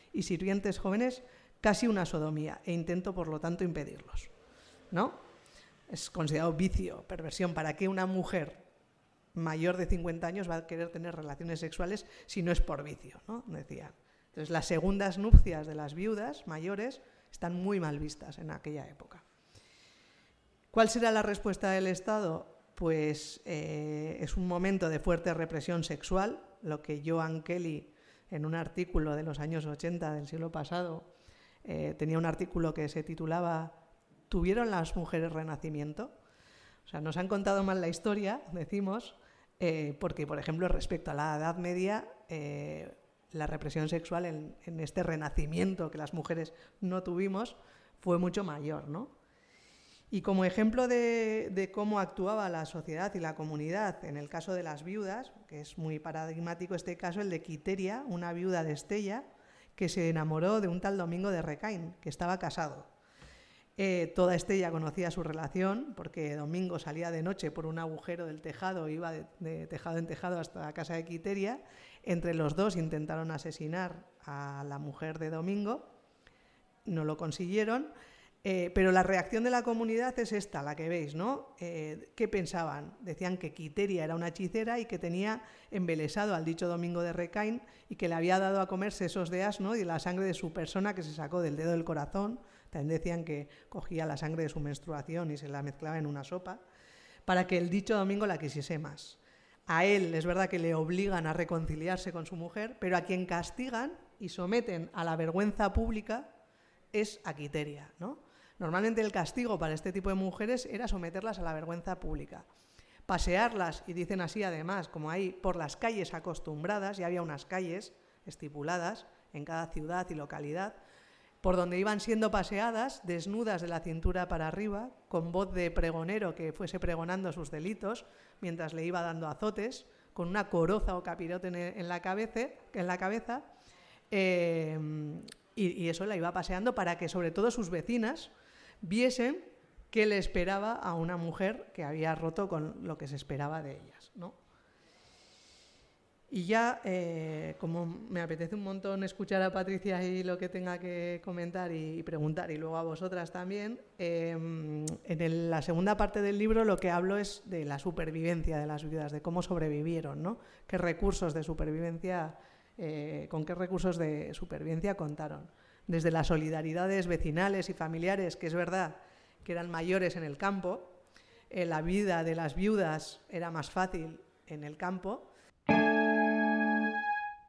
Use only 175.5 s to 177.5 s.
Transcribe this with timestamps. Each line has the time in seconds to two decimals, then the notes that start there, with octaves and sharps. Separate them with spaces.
175.69 A3 D4 G#5